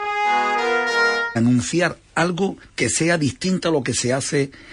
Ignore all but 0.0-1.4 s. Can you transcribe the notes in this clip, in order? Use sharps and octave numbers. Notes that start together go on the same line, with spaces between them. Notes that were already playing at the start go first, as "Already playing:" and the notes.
Already playing: G#4
G#3 B3 F#4
B3 F4 A#4
G#3 B3 F4 A#4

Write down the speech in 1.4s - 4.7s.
anunciar algo que sea distinto a lo que se hace